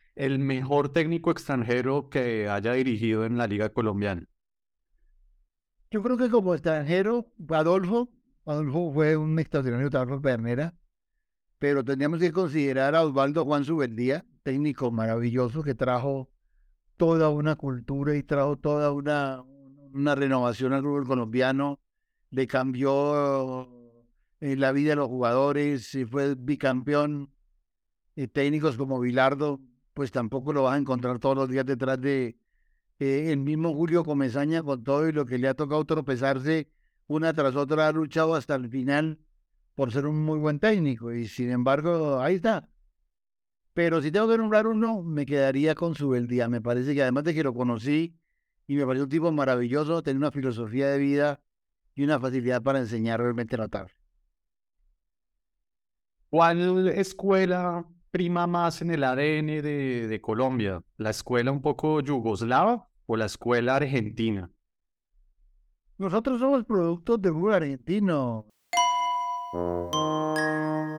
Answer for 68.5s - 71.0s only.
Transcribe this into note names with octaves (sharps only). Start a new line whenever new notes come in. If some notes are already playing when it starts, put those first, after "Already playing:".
F5 B5
F2
D#3 C6
G#6 A#6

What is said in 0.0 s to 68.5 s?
el mejor técnico extranjero que haya dirigido en la Liga Colombiana. Yo creo que como extranjero, Adolfo, Adolfo fue un extraordinario trabajo Pernera, pero tendríamos que considerar a Osvaldo Juan Subeldía, técnico maravilloso que trajo toda una cultura y trajo toda una, una renovación al fútbol colombiano, le cambió en la vida de los jugadores, si fue bicampeón, eh, técnicos como Vilardo, pues tampoco lo vas a encontrar todos los días detrás de eh, el mismo Julio Comesaña con todo y lo que le ha tocado tropezarse una tras otra, ha luchado hasta el final por ser un muy buen técnico y sin embargo ahí está. Pero si tengo que nombrar uno, me quedaría con Subeldía. Me parece que además de que lo conocí y me pareció un tipo maravilloso, tenía una filosofía de vida y una facilidad para enseñar realmente notable. ¿Cuál escuela prima más en el ADN de, Colombia? ¿La escuela un poco yugoslava o la escuela argentina? Nosotros somos productos del fútbol argentino.